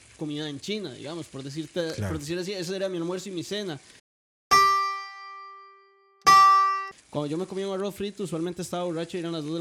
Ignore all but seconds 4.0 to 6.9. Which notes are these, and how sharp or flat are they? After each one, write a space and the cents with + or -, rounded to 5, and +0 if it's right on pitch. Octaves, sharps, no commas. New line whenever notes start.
G4 +0
G4 -15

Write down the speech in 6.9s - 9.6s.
Cuando yo me comía un arroz frito, usualmente estaba borracho y eran las 2 de